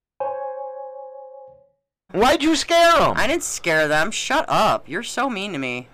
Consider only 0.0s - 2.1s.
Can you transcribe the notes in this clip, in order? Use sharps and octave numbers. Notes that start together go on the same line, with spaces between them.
C5 C#5 G#5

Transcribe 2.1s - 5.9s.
Why'd you scare them? I didn't scare them. Shut up. You're so mean to me.